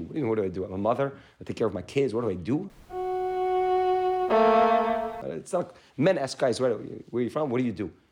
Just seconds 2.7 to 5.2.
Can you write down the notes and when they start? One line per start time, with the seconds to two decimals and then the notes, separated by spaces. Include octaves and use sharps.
2.91 F#4
4.30 A3 A#3